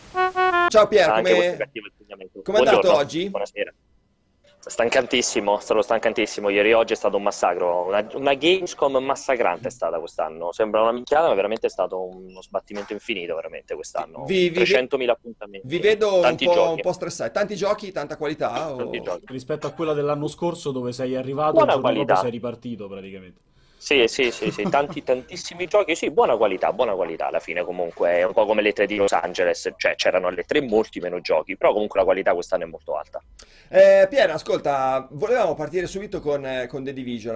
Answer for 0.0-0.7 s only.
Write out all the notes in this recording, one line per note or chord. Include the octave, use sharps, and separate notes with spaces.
F#4
F#4
F4